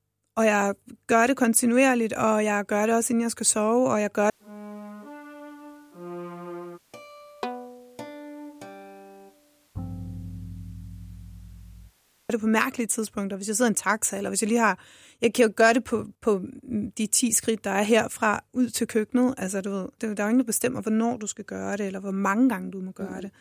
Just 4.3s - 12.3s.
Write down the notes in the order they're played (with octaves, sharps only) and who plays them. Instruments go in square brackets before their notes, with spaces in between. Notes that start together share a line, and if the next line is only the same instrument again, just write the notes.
[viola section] G#3
D4
F3
[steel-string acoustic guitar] D5
[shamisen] B3
[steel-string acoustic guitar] D4
G3
[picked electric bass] A1 G2 F3 C4